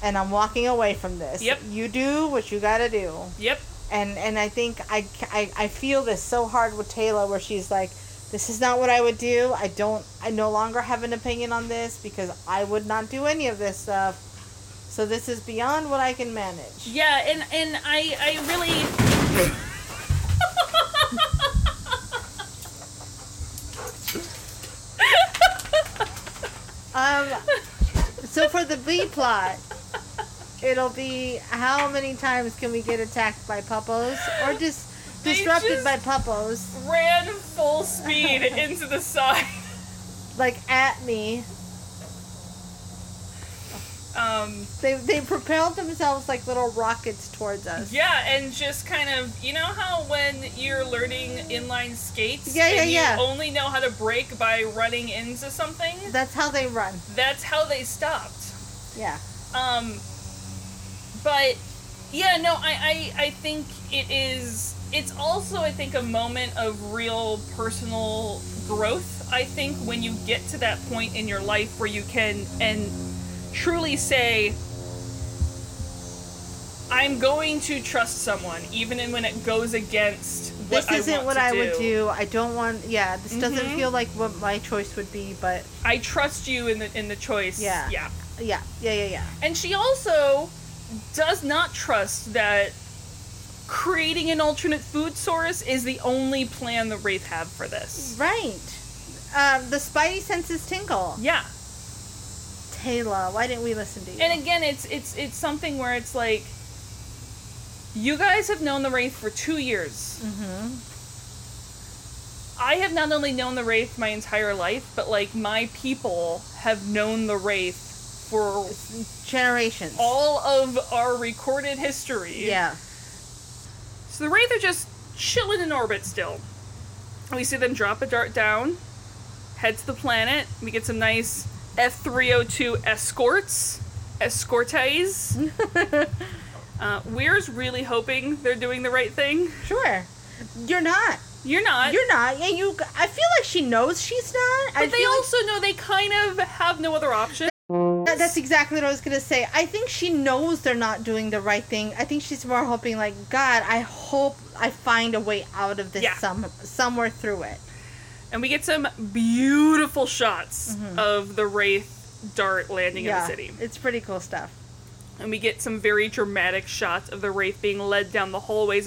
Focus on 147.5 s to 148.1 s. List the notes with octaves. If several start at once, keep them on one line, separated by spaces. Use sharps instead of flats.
F3